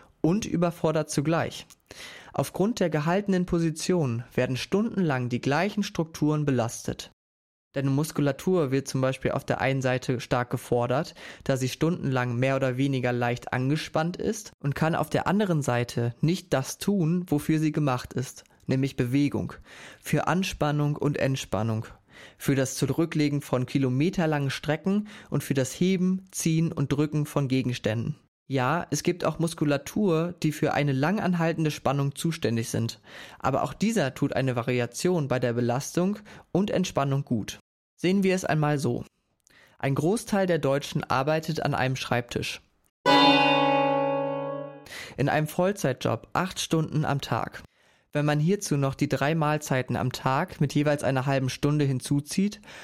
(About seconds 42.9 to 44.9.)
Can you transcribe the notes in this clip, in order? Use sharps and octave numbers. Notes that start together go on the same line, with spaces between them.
D3 C#4 B4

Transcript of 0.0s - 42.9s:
und überfordert zugleich. Aufgrund der gehaltenen Position werden stundenlang die gleichen Strukturen belastet. Deine Muskulatur wird zum Beispiel auf der einen Seite stark gefordert, da sie stundenlang mehr oder weniger leicht angespannt ist und kann auf der anderen Seite nicht das tun, wofür sie gemacht ist, nämlich Bewegung, für Anspannung und Entspannung, für das Zurücklegen von kilometerlangen Strecken und für das Heben, Ziehen und Drücken von Gegenständen. Ja, es gibt auch Muskulatur, die für eine langanhaltende Spannung zuständig sind, aber auch dieser tut eine Variation bei der Belastung und Entspannung gut. Sehen wir es einmal so. Ein Großteil der Deutschen arbeitet an einem Schreibtisch.